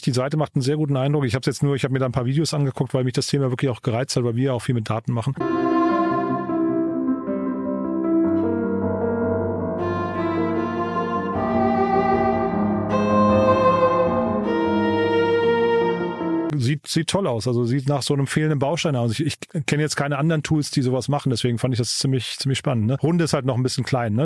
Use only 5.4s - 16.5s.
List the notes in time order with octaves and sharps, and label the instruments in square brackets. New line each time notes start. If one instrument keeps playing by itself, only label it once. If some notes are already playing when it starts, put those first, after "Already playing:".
Already playing: [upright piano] C3 E4 [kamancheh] F4
[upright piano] C3
E4
G3
C3
C3
E4
C3
C4
C4
G3
C4
G3
E4
E4
G2
A#3
G2
G1
A#3
G1
F3
G1
[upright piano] F3 [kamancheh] F4
[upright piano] F3
[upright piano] F3 [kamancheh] E4
[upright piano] A#3
[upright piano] A#3 [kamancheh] F4
[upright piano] F3
A#3
G2
[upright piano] A#1 [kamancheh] G4
[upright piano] A#1
F3
A#1
A#1
F3
G#2
F3
[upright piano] G#3 [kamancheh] C5
[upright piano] G#2
A#1
F3
F3
F3
A#1
G#3
[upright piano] E4 [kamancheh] A#4
[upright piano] G#2
E4
F3
F3
A#3
F3
F3
F3
E4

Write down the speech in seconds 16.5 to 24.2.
Sieht, sieht toll aus. Also sieht nach so einem fehlenden Baustein aus. Ich, ich kenne jetzt keine anderen Tools, die sowas machen, deswegen fand ich das ziemlich, ziemlich spannend. Ne? Runde ist halt noch ein bisschen klein, ne?